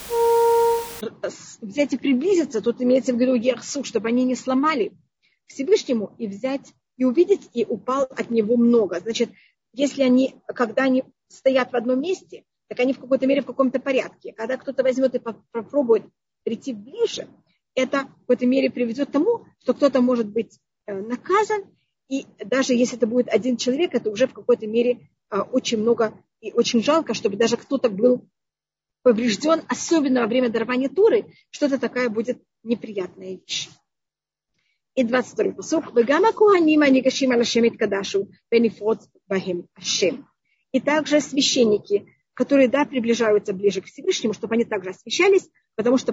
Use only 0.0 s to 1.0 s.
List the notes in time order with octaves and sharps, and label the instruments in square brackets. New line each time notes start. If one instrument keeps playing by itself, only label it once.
[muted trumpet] A#4